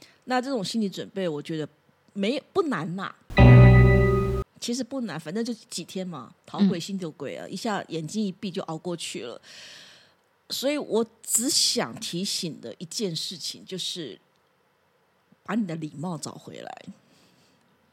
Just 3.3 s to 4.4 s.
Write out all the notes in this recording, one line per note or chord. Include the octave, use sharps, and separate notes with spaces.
B1 F#3 G3 D#6 B6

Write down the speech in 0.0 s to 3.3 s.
那这种心理准备，我觉得没不难呐，